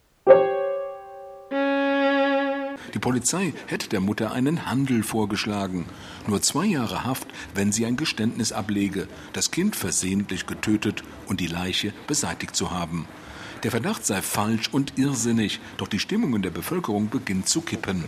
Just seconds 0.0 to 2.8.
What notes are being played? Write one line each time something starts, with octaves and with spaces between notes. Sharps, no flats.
G4 C5 C#5
C#4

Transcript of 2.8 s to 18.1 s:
Die Polizei hätte der Mutter einen Handel vorgeschlagen. Nur zwei Jahre Haft, wenn sie ein Geständnis ablege, das Kind versehentlich getötet und die Leiche beseitigt zu haben. Der Verdacht sei falsch und irrsinnig, doch die Stimmung in der Bevölkerung beginnt zu kippen.